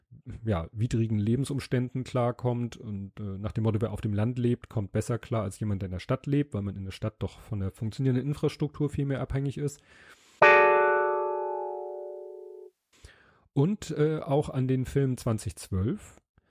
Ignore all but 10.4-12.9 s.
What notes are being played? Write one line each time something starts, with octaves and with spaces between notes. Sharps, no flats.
F#4 G#4 A4 D5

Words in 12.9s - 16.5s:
Und äh, auch an den Film 2012,